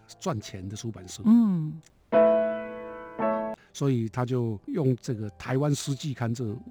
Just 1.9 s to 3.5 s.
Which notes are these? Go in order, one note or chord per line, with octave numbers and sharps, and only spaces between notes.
A3 E4 B4 E5
A3 E4 A4 C#5 E5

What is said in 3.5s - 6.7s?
所以他就用这个台湾诗季刊这